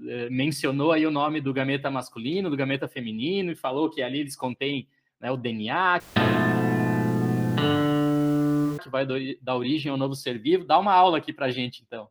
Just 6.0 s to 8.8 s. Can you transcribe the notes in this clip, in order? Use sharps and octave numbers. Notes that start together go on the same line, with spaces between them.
G#2 B2 F3 A3
D3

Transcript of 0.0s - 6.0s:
eh, mencionou aí o nome do gameta masculino, do gameta feminino e falou que ali eles contêm né, o DNA